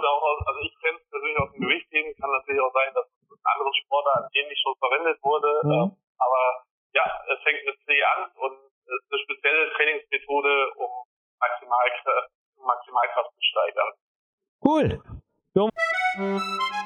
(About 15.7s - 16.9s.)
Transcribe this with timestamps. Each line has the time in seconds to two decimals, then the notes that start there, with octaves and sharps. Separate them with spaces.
15.78 E5
15.93 F#5
16.17 G3
16.37 E6
16.60 C6
16.71 G#5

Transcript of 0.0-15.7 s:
auch aus, also ich kenne natürlich aus dem Gewichtheben, kann natürlich auch sein, dass es in anderen Sportarten ähnlich schon verwendet wurde, mhm. ähm, aber ja, es fängt mit C an und es ist eine spezielle Trainingsmethode, um Maximalkraft, Maximalkraft zu steigern. Cool. Tun